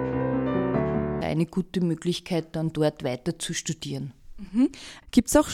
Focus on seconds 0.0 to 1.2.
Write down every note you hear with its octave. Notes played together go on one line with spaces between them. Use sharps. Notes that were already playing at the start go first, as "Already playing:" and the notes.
Already playing: C2 B4
C2
C5
C3
D5
F#3
D2 E5
D2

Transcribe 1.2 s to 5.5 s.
eine gute Möglichkeit, dann dort weiter zu studieren. Mhm. Gibt es auch